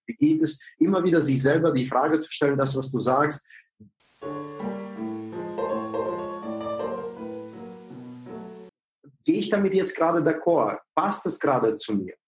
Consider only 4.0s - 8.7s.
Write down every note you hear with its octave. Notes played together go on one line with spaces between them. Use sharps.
D3 C#5
G3 A#3
A2
F3 G#3
C5
A2 C#5
C5
F3 G#3
C#5
A2 D5
D5
F#3 A#3 C5
A#4
A2 B4
F#3 A#3
B2
F#3 A3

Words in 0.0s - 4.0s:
Wie geht es? Immer wieder sich selber die Frage zu stellen, das, was du sagst,